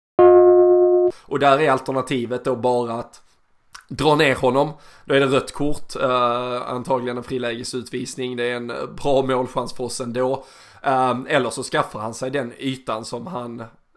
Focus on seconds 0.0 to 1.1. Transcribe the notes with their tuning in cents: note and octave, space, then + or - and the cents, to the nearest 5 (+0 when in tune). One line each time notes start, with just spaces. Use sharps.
F4 +45 D#5 +0